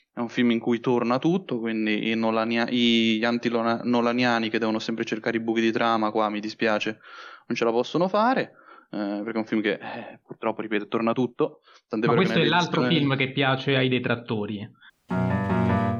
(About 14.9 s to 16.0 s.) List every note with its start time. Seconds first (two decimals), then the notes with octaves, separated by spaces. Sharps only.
15.11 F#2 B2
15.30 G2
15.49 F#2 A#2
15.69 G2